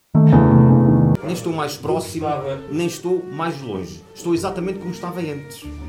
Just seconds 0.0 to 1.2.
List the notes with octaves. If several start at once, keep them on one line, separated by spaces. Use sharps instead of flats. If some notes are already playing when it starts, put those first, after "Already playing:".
D#3 A3
E2 C#3
C3 A3
E2
D#3